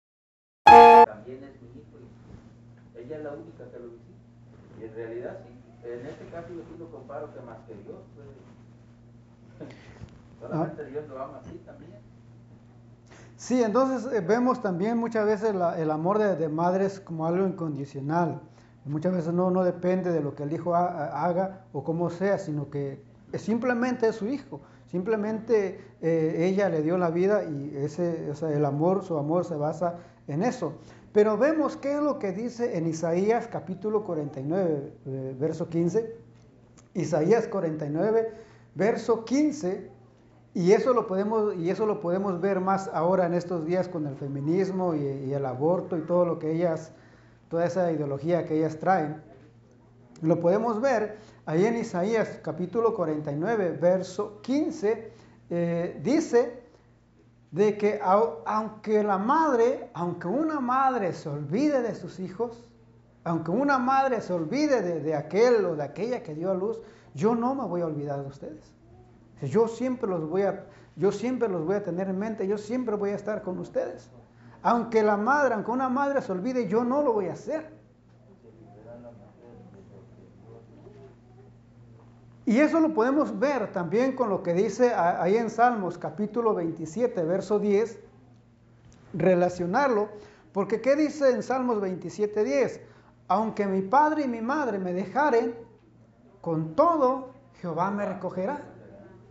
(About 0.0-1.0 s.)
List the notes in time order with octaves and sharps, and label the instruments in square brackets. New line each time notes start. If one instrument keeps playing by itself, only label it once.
[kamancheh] A#3 A5 [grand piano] G#5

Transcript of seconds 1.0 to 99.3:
también es mi hijo y ella es la única que lo visita. Y en realidad sí, en este caso yo sí lo comparo que más que Dios, pues, solamente Dios lo ama así también. Sí, entonces eh, vemos también muchas veces la- el amor de, de madres como algo incondicional. Muchas veces no, no depende de lo que el hijo ha- haga o cómo sea, sino que simplemente es su hijo. Simplemente eh, ella le dio la vida y ese, el amor, su amor se basa en eso. Pero vemos qué es lo que dice en Isaías capítulo 49, eh, verso 15. Isaías 49, verso 15. Y eso lo podemos, y eso lo podemos ver más ahora en estos días con el feminismo y el aborto y todo lo que ellas, toda esa ideología que ellas traen. Lo podemos ver ahí en Isaías capítulo 49, verso 15, eh, dice de que au- aunque la madre, aunque una madre se olvide de sus hijos, aunque una madre se olvide de, de aquel o de aquella que dio a luz, yo no me voy a olvidar de ustedes. Yo siempre los voy a, yo siempre los voy a tener en mente, yo siempre voy a estar con ustedes. Aunque la madre, aunque una madre se olvide, yo no lo voy a hacer. Y eso lo podemos ver también con lo que dice ahí en Salmos capítulo 27, verso 10, relacionarlo, porque ¿qué dice en Salmos 27, 10? Aunque mi padre y mi madre me dejaren, con todo Jehová me recogerá.